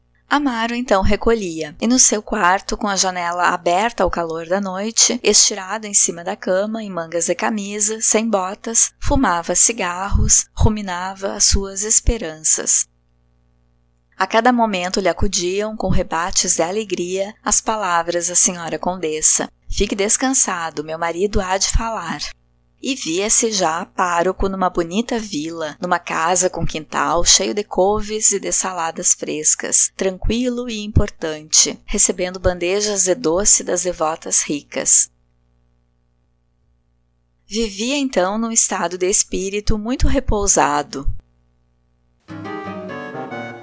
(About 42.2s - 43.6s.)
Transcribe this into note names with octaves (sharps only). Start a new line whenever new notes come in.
G#2 E3 C#4
F3 G#3 D#4 G4
G2 F#3 D#5
D3 B3 C#5
C3 D#3
A#2 F#5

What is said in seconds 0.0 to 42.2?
Amaro então recolhia, e no seu quarto, com a janela aberta ao calor da noite, estirado em cima da cama, em mangas de camisa, sem botas, fumava cigarros, ruminava as suas esperanças. A cada momento lhe acudiam, com rebates de alegria, as palavras da senhora condessa. Fique descansado, meu marido há de falar e via-se já pároco numa bonita vila, numa casa com quintal cheio de couves e de saladas frescas, tranquilo e importante, recebendo bandejas de doce das devotas ricas. Vivia então num estado de espírito muito repousado,